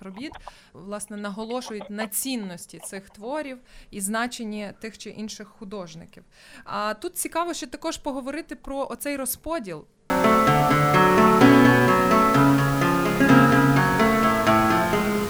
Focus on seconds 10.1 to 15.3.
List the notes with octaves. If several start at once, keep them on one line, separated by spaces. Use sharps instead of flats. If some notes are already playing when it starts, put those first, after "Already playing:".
Already playing: F#3 C4 D4
A3
D3
D3
F#3
A3
B2 B3 C#4
B2
F#3
A3
C#3
C#3
F3
G#3
C#4
C#3 A#3 C4
C#3
F#3
A3
A2
A2
F3
G#3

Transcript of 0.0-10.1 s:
робіт власне наголошують на цінності цих творів і значенні тих чи інших художників. А тут цікаво, ще також поговорити про оцей розподіл